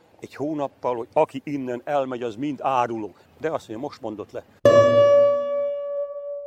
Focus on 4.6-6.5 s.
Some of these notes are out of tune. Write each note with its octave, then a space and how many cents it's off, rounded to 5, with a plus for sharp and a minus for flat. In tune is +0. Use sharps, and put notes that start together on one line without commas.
D5 -45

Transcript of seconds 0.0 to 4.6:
egy hónappal, hogy aki innen elmegy, az mind áruló. De azt mondja, most mondott le.